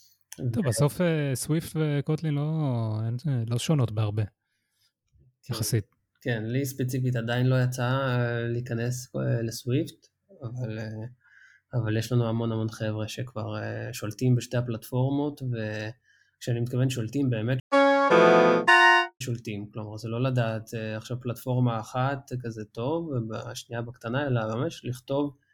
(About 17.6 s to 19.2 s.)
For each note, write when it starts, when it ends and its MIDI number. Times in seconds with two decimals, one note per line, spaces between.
17.72 18.07 61
17.72 18.07 73
18.10 18.59 47
18.10 18.59 52
18.10 18.59 53
18.10 18.59 57
18.10 18.59 59
18.68 19.01 65
18.68 19.01 78
18.68 19.01 82